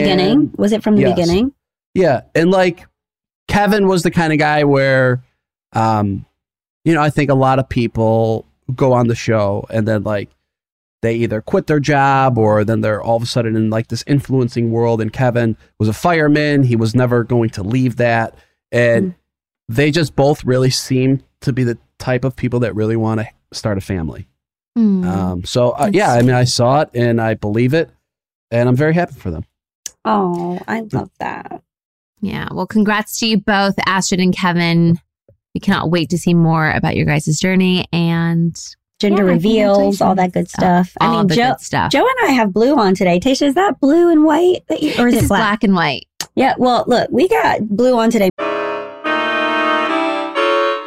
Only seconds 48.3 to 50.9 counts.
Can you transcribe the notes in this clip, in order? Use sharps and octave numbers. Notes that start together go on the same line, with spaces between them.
G#2 C#3 D#4 E4 D5
A#2 A3 D#4
G3 D4 E4
D#4 F4 A4 C#5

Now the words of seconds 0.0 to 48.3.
beginning, was it from the Yes. beginning? Yeah, and like Kevin was the kind of guy where, um, you know, I think a lot of people go on the show and then like they either quit their job or then they're all of a sudden in like this influencing world. And Kevin was a fireman; he was never going to leave that, and they just both really seem to be the type of people that really want to start a family. Hmm. Um, so uh, yeah, I mean, I saw it and I believe it, and I'm very happy for them. Oh, I love that. yeah. Well, congrats to you both, Astrid and Kevin. We cannot wait to see more about your guys' journey and Gender Yeah, reveals, all that good congratulations. stuff. I mean, the Joe, good stuff. Joe and I have blue on today. Tasha, is that blue and white, that you, or is this it is black? black and white. Yeah. Well, look, we got blue on today.